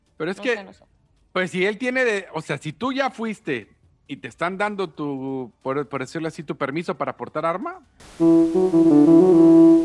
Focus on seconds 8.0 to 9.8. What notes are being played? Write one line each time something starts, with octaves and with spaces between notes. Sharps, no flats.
E3
F#3
E3
E3
D3
E3
F#3
E3